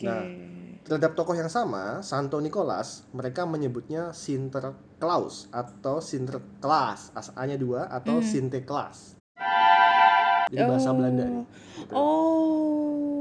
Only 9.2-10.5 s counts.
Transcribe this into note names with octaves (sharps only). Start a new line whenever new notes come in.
F5 G5 A5 B5